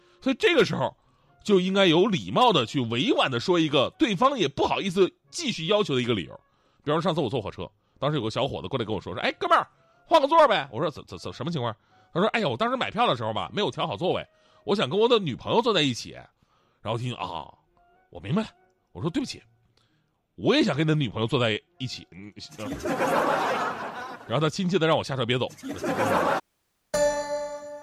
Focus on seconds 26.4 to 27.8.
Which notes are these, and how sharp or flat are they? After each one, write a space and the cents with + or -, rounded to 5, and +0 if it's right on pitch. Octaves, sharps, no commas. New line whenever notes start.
D4 -25 D5 +0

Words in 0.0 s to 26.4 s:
所以这个时候，就应该有礼貌的去委婉的说一个对方也不好意思继续要求的一个理由。比方说上次我坐火车，当时有个小伙子过来跟我说说，哎，哥们儿，换个座呗。我说怎怎怎什么情况？他说，哎呀，我当时买票的时候吧，没有调好座位，我想跟我的女朋友坐在一起。然后听啊，我明白了。我说对不起，我也想跟你的女朋友坐在一起。嗯，然后他亲切的让我下车别走。